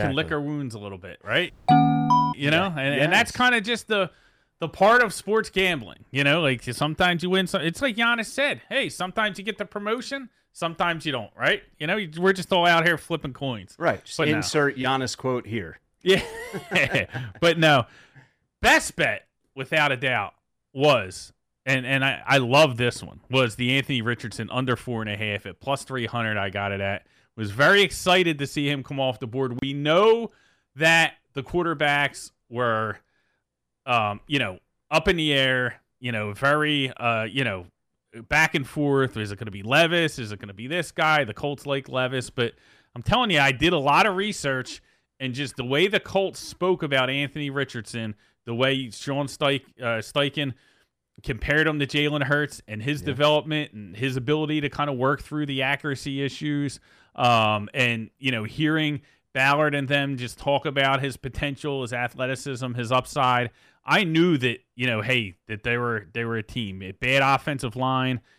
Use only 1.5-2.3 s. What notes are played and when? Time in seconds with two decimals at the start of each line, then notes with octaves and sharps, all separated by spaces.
1.68 D#3 A#3 C#4 F#5
2.10 B5